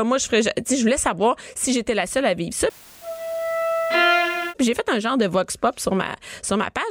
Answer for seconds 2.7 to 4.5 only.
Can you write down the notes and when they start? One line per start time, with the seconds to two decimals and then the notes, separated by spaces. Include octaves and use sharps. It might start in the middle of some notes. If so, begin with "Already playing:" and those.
3.04 E5
3.90 F4